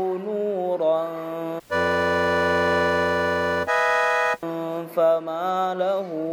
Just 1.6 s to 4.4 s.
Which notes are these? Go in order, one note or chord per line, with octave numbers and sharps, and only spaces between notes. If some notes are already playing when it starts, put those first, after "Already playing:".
F2 B4 D5
B4 D#5 E5 G#5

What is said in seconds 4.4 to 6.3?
فما له